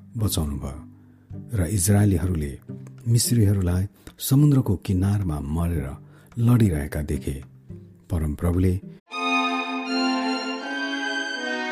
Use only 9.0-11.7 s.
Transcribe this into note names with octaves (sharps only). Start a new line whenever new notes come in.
C4 F4 A4 D#6
A3 C4 F4 A4 F6
F6
C#4 E4 G#4 G6
B3 D#4 F#4